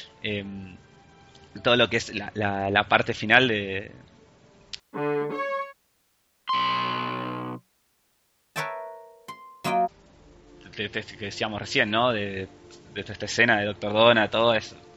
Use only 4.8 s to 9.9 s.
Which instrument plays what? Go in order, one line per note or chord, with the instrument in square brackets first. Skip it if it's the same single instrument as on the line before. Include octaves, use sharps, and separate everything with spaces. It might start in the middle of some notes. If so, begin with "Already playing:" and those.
[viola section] D3
C#5
[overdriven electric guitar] B1 C6
[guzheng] A#4 B4 C#5 E5 G5 A5
C6
F#3 A#3 F4 D#5 G5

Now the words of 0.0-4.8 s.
Eh, todo lo que es la, la, la parte final de,